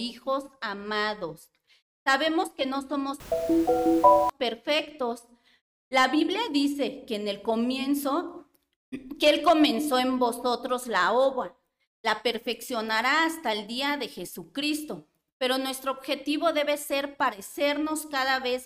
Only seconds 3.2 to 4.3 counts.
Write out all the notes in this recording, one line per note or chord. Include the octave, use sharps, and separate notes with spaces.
B4 E5
E4
B4 F#5
E4
D5 F#5 B5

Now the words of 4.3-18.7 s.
perfectos. La Biblia dice que en el comienzo, que Él comenzó en vosotros la obra, la perfeccionará hasta el día de Jesucristo. Pero nuestro objetivo debe ser parecernos cada vez